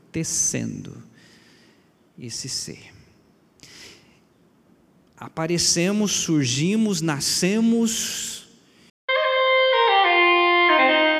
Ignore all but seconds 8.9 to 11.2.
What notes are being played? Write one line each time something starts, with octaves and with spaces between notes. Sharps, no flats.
C5
D#5
C5
A#4
G4
F4
D#4
C4
D#4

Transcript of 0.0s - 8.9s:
tecendo esse ser. Aparecemos, surgimos, nascemos